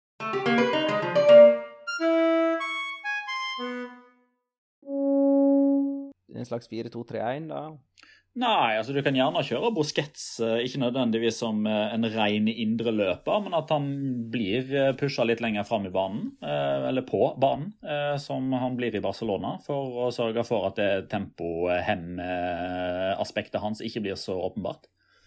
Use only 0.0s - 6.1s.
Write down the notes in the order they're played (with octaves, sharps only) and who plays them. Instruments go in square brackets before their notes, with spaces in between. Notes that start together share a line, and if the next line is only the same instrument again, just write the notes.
[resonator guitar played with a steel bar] A3
G4
A#3
B4
D#4
G#3
F3
D5
A#3
[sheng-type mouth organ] F6
E4
C#6
G#5
C6
B3
[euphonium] C#4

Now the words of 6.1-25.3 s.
en slags 4-2-3-1, da? Nei, altså du kan gjerne kjøre Busquets, eh, ikke nødvendigvis som eh, en ren indre løper, men at han blir eh, pusha litt lenger fram i banen, eller på banen, som han blir i Barcelona, for å sørge for at det tempo-hem-aspektet hans ikke blir så åpenbart.